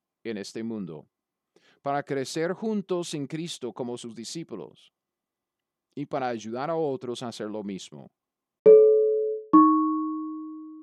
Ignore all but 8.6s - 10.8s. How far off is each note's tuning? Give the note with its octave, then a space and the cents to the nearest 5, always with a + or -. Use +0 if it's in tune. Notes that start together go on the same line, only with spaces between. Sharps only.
A4 -30 C#5 +5
D#4 +5 C#6 +0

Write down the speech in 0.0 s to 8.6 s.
en este mundo, para crecer juntos en Cristo como sus discípulos y para ayudar a otros a hacer lo mismo.